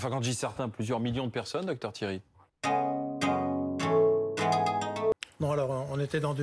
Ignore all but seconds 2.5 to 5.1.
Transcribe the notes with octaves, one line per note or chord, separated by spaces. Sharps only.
C#3 G#3 B3 D#5
F#2 C#3 G#3 B3 D#5
G#2 E3 A3 C#5
G#2 E3 G#3 B3 B4
G#4
G#4
D#4
A3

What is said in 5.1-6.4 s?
Non, alors on était dans du.